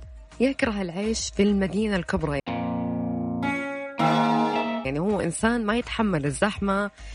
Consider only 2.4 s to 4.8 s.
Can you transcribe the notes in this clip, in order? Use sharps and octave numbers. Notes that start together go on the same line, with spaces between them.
F2 A#2
C#4
G#2 D#3 A#3
A#3 E5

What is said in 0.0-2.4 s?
يكره العيش في المدينة الكبرى.